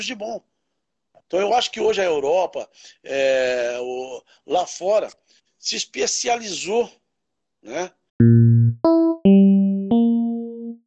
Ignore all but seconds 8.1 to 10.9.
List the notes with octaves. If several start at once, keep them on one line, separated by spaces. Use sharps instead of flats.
A#2
E4
G3
A#3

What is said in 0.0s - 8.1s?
de bom. Então eu acho que hoje a Europa, é, o, lá fora, se especializou né,